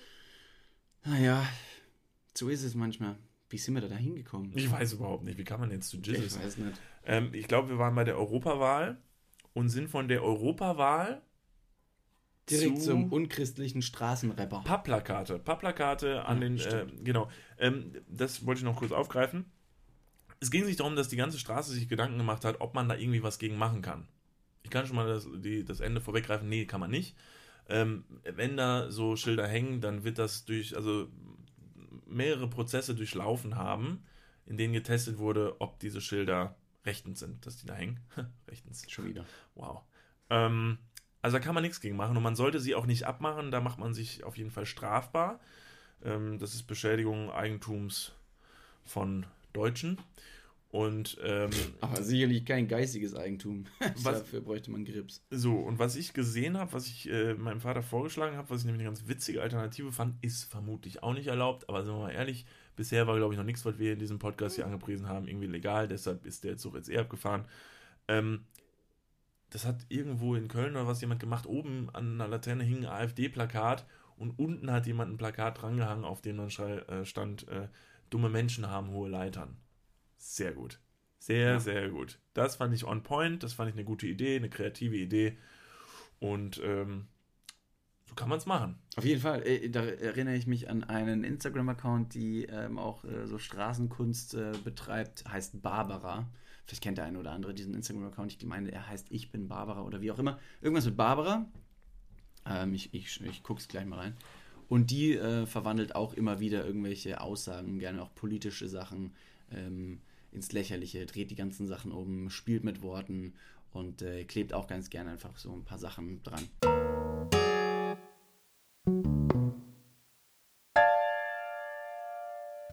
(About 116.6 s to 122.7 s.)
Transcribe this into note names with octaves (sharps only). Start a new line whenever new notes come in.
D#2 B4 A#5
F#3 G#4 D5
F#3
D2
B2
D5 F5 A5 G#6 A6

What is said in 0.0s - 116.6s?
Naja, so ist es manchmal. Wie sind wir da hingekommen? Ich weiß überhaupt nicht, wie kann man jetzt zu Jesus? Ich weiß nicht. Ähm, ich glaube, wir waren bei der Europawahl und sind von der Europawahl Direkt zu zum unchristlichen Straßenrapper. Pappplakate. Pappplakate an Ja, den, äh, genau. Ähm, das wollte ich noch kurz aufgreifen. Es ging sich darum, dass die ganze Straße sich Gedanken gemacht hat, ob man da irgendwie was gegen machen kann. Ich kann schon mal das, die, das Ende vorweggreifen. Nee, kann man nicht. Ähm, wenn da so Schilder hängen, dann wird das durch, also mehrere Prozesse durchlaufen haben, in denen getestet wurde, ob diese Schilder rechtens sind, dass die da hängen. rechtens. Schon wieder. Wow. Ähm, also da kann man nichts gegen machen und man sollte sie auch nicht abmachen, da macht man sich auf jeden Fall strafbar. Ähm, das ist Beschädigung Eigentums von Deutschen. Und ähm, Aber sicherlich kein geistiges Eigentum. Was- Dafür bräuchte man Grips. so, und was ich gesehen habe, was ich äh, meinem Vater vorgeschlagen habe, was ich nämlich eine ganz witzige Alternative fand, ist vermutlich auch nicht erlaubt, aber sind wir mal ehrlich, bisher war, glaube ich, noch nichts, was wir in diesem Podcast hier angepriesen haben, irgendwie legal, deshalb ist der Zug jetzt eher abgefahren. Ähm, das hat irgendwo in Köln oder was jemand gemacht, oben an einer Laterne hing ein AfD-Plakat und unten hat jemand ein Plakat drangehangen, auf dem dann äh, stand, äh, dumme Menschen haben hohe Leitern. Sehr gut. Sehr, Ja. sehr gut. Das fand ich on point, das fand ich eine gute Idee, eine kreative Idee. Und ähm, so kann man es machen. Auf jeden Fall. Äh, Da erinnere ich mich an einen Instagram-Account, die ähm, auch äh, so Straßenkunst äh, betreibt, heißt Barbara. Vielleicht kennt der eine oder andere diesen Instagram-Account. Ich meine, er heißt Ich bin Barbara oder wie auch immer. Irgendwas mit Barbara. Ähm, ich ich, ich gucke es gleich mal rein. Und die äh, verwandelt auch immer wieder irgendwelche Aussagen, gerne auch politische Sachen ähm, ins Lächerliche, dreht die ganzen Sachen um, spielt mit Worten und äh, klebt auch ganz gerne einfach so ein paar Sachen dran.